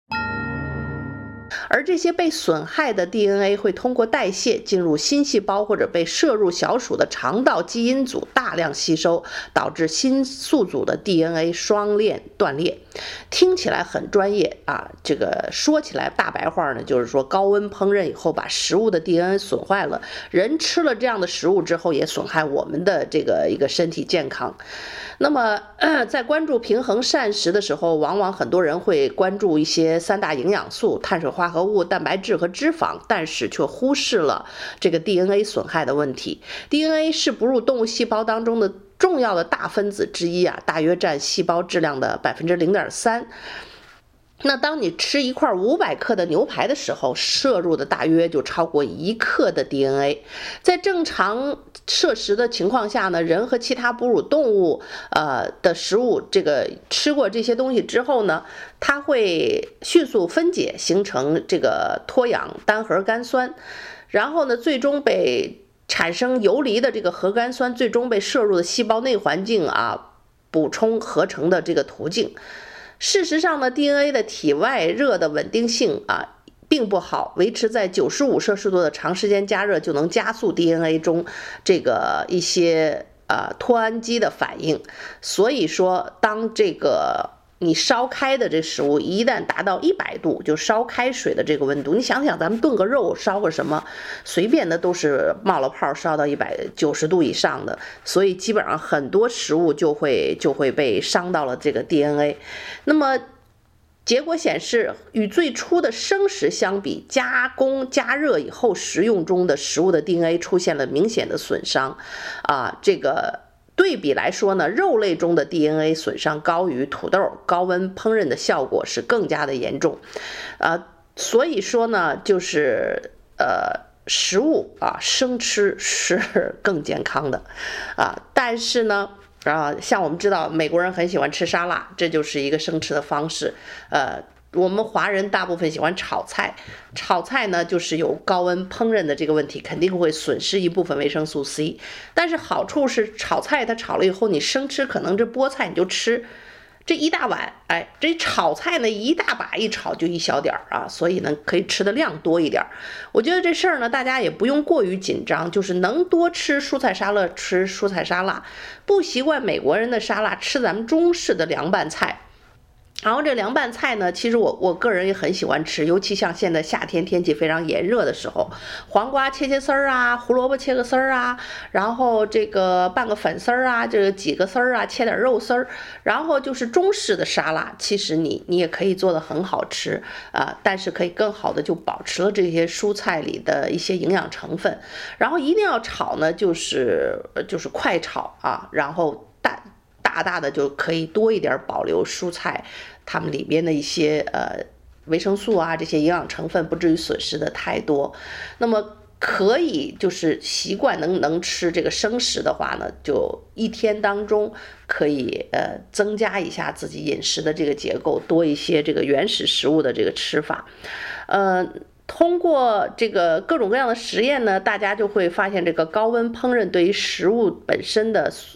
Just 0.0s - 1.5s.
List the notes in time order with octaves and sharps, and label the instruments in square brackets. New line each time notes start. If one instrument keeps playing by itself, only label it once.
[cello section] D#2 G#2 C#3 [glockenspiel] A5 F6 A#6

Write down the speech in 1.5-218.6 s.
而这些被损害的 DNA 会通过代谢进入新细胞，或者被摄入小鼠的肠道基因组大量吸收，导致新宿主的 DNA 双链断裂。听起来很专业啊，这个说起来大白话呢，就是说高温烹饪以后把食物的 DNA 损坏了，人吃了这样的食物之后也损害我们的这个一个身体健康。那么，在关注平衡膳食的时候，往往很多人会关注一些三大营养素、碳水化合物、蛋白质和脂肪，但是却忽视了 这个 DNA 损害的问题。DNA 是哺乳动物细胞当中的重要的大分子之一啊，大约占细胞质量的百分之零点三。那当你吃一块五百克的牛排的时候，摄入的大约就超过一克的 DNA。在正常摄食的情况下呢，人和其他哺乳动物，呃的食物，这个吃过这些东西之后呢，它会迅速分解，形成这个脱氧单核苷酸，然后呢，最终被产生游离的这个核苷酸，最终被摄入的细胞内环境啊，补充合成的这个途径。事实上呢，DNA 的体外热的稳定性啊 并不好，维持在九十五摄氏度的长时间加热就能加速 DNA 中 这个一些呃脱氨基的反应。所以说，当这个。你烧开的这食物一旦达到一百度，就烧开水的这个温度，你想想，咱们炖个肉，烧个什么，随便的都是冒了泡，烧到一百九十度以上的，所以基本上很多食物就会就会被伤到了这个 DNA。那么 结果显示，与最初的生食相比，加工加热以后食用中的食物的 DNA 出现了明显的损伤，啊，这个。对比来说呢，肉类中的 DNA 损伤高于土豆，高温烹饪的效果是更加的严重，呃，所以说呢，就是呃，食物啊，生吃是更健康的，啊，但是呢，啊，像我们知道美国人很喜欢吃沙拉，这就是一个生吃的方式。呃，我们华人大部分喜欢炒菜，炒菜呢就是有高温烹饪的这个问题，肯定会损失一部分维生素 C。但是好处是炒菜它炒了以后，你生吃可能这菠菜你就吃。这一大碗，哎，这炒菜呢一大把，一炒就一小点儿啊，所以呢可以吃的量多一点儿。我觉得这事儿呢，大家也不用过于紧张，就是能多吃蔬菜沙拉，吃蔬菜沙拉，不习惯美国人的沙拉，吃咱们中式的凉拌菜。然后这凉拌菜呢，其实我我个人也很喜欢吃，尤其像现在夏天天气非常炎热的时候，黄瓜切切丝儿啊，胡萝卜切个丝儿啊，然后这个拌个粉丝儿啊，这个几个丝儿啊，切点肉丝儿，然后就是中式的沙拉，其实你你也可以做得很好吃啊，但是可以更好的就保持了这些蔬菜里的一些营养成分，然后一定要炒呢，就是就是快炒啊，然后。大大的就可以多一点保留蔬菜，它们里边的一些呃维生素啊，这些营养成分不至于损失的太多。那么可以就是习惯能能吃这个生食的话呢，就一天当中可以呃增加一下自己饮食的这个结构，多一些这个原始食物的这个吃法。呃，通过这个各种各样的实验呢，大家就会发现这个高温烹饪对于食物本身的。